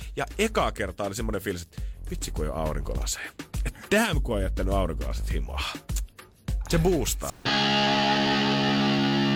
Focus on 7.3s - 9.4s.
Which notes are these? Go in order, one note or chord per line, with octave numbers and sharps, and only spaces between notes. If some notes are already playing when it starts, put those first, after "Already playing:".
C#2 G#4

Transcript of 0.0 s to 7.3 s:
Ja eka kertaa oli semmoinen fiilis, että vitsi kun ei ole aurinkolaseja. Damn kun on jättänyt aurinkolaset himaa. Se boostaa.